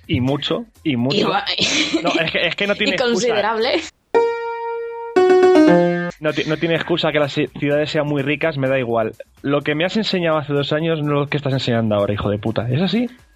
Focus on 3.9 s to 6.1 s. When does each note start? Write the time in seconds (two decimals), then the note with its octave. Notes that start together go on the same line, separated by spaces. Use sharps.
4.15 A#4
5.16 F#4
5.30 F#4
5.43 F#4
5.55 D#4
5.67 F3